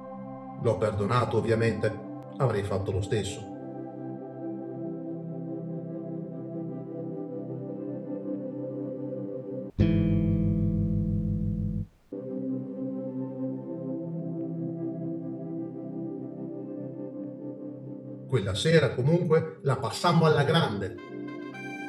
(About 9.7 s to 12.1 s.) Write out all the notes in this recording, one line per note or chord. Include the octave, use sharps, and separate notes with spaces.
G1 G#2 D3 E3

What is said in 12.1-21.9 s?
Quella sera comunque la passammo alla grande